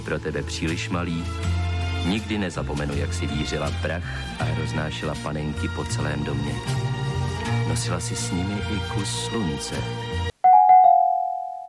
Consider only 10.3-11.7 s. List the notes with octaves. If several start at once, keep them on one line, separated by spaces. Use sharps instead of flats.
F#5
G#5
F#5
F5